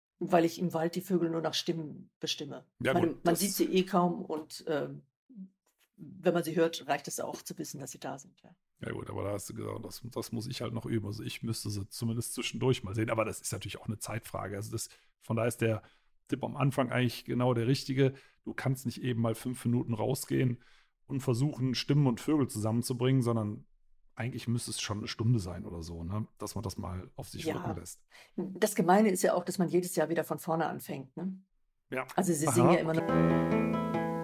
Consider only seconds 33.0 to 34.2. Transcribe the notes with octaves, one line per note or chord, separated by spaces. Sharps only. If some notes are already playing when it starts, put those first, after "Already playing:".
Already playing: E3 G3
E2 C4
E3
A3
E4
E3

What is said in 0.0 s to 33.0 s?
weil ich im Wald die Vögel nur nach Stimmen bestimme. Ja, man man sieht sie eh kaum und ähm, wenn man sie hört, reicht es auch zu wissen, dass sie da sind. Ja. Ja gut, aber da hast du gesagt, das, das muss ich halt noch üben. Also ich müsste sie zumindest zwischendurch mal sehen. Aber das ist natürlich auch eine Zeitfrage. Also das, von daher ist der Tipp am Anfang eigentlich genau der richtige. Du kannst nicht eben mal fünf Minuten rausgehen und versuchen, Stimmen und Vögel zusammenzubringen, sondern eigentlich müsste es schon eine Stunde sein oder so, ne? dass man das mal auf sich Ja. wirken lässt. Das Gemeine ist ja auch, dass man jedes Jahr wieder von vorne anfängt. Ne? Ja. Also sie Aha, singen ja immer okay.